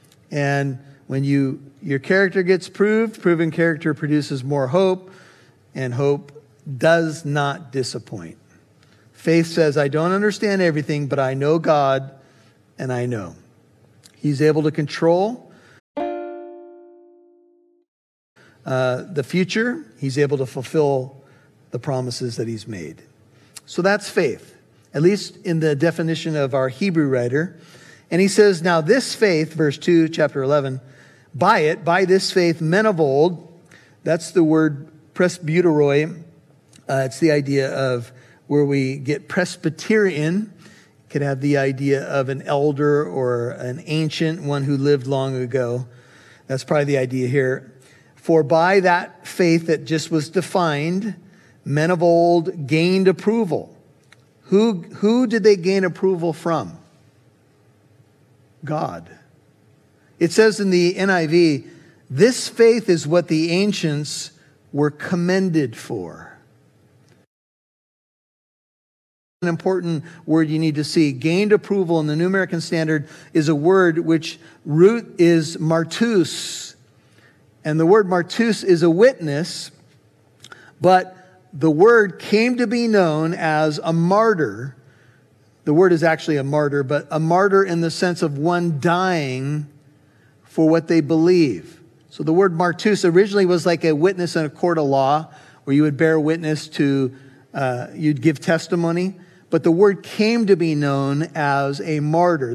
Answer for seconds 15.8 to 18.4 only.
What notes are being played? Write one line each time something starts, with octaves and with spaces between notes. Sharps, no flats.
D4 F4